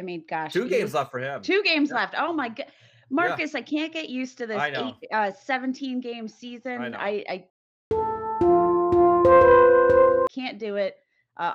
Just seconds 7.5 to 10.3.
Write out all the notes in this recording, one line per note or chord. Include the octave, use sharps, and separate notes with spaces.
A4
F4
F4
C5
B4
C5